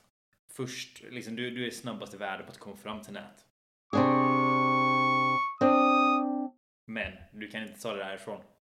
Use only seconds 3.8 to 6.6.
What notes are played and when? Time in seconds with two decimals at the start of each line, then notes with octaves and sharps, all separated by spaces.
3.93 C3 D4 G#4 C#6
5.61 C4 D4 D#6